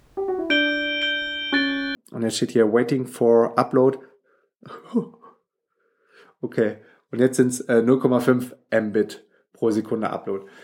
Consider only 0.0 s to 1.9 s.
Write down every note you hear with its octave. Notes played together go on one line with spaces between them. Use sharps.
G4
F#4
E4
D4 G6 D7 G7
G6 D7 G7
C#4 F#6 A6 D7 G7